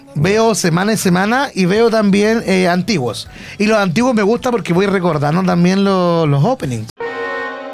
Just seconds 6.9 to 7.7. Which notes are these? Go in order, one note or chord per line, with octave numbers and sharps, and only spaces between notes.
C4 C#4 F#4 A#4 D#5